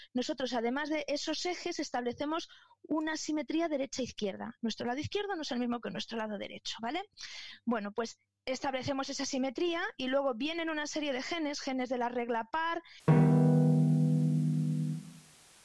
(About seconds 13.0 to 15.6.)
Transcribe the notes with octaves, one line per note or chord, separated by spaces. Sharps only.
D#3 E3 G3 B3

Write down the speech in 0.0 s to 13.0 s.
nosotros, además de esos ejes, establecemos una simetría derecha-izquierda. Nuestro lado izquierdo no es el mismo que nuestro lado derecho, ¿vale? Bueno, pues establecemos esa simetría y luego vienen una serie de genes, genes de la regla par,